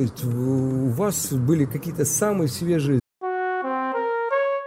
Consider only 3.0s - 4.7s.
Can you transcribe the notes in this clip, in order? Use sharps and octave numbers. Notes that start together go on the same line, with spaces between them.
F#4
C4
A#4
C#5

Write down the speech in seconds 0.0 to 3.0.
есть у вас были какие-то самые свежие